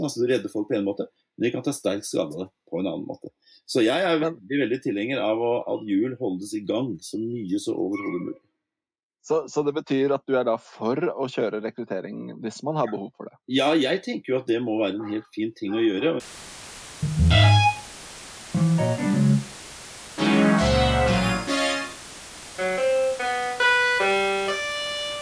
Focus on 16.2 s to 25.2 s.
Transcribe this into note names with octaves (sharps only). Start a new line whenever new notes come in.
D#3
E2 E3 F3
G#2 E5 F5
G#5
E3 F3
A#2 F#4 C#5 D#5 A#5
G3 G#3 B3 D4
C#3 F#3 G#3
D#3 E3 F#3 G#3 C#4 D#4
C#2 A#2 F3 C5 E5 F#5
A1 A#2 F#3 F4 D#7
C#4 F4 C#5 D#5 A6 C7
F#3
C4
B3
B4
G3
D5